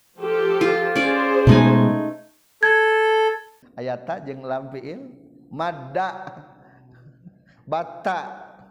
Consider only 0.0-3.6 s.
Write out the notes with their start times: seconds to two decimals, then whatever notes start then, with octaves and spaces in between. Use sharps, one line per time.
0.20 F3 G4 A4
0.61 F4
0.96 C#4 G#4 C5 D5
1.47 B2 G#3 A3 D#4 G#5
2.63 A4 G#6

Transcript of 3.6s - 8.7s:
ayata jeung lam fiil madda. Bata.